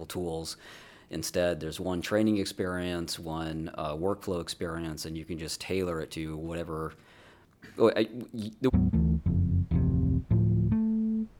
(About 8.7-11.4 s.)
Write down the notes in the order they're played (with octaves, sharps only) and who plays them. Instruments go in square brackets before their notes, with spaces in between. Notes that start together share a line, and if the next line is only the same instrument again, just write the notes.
[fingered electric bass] D2 G#2 F#3 B3
D2 E3 A3
F#1 F2
D1 A1 F2 C3
D1 A2 F3
A3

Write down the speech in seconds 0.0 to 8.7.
tools. Instead there's one training experience one uh, workflow experience and you can just tailor it to whatever oh, the